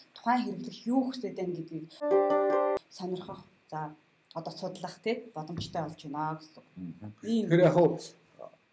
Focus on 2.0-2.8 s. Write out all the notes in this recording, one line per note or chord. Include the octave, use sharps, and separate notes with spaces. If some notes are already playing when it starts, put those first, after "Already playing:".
Already playing: D4
G4 C5
D4
G4 C5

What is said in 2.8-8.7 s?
сонирхох за одоо судлах тий боломжтой болж байна гэсэн. Тэгэхээр яг хуу